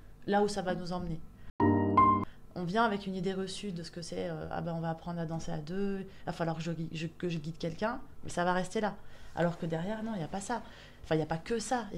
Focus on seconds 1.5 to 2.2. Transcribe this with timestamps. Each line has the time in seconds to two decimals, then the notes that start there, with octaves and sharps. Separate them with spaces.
1.60 G2 G3 A#3 D#4 A#5
1.97 C6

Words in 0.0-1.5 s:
là où ça va nous emmener.